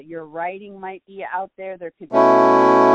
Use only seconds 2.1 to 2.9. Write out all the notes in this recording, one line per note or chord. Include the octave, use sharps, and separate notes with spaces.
B2 A3 C#4 E4